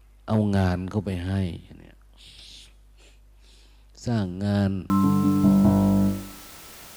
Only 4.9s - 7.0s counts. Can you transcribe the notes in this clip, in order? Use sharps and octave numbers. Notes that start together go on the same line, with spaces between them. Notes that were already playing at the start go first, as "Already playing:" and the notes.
Already playing: G2 C6 E6
D3
G2
G1
G1